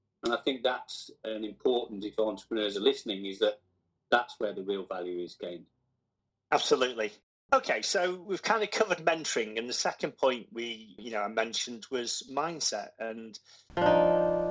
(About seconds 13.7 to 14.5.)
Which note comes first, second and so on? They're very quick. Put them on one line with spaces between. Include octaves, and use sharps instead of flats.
F3 D4 D#4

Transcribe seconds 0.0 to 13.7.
And I think that's an important, if entrepreneurs are listening, is that that's where the real value is gained. Absolutely. Okay, so we've kind of covered mentoring, and the second point we, you know, I mentioned was mindset, and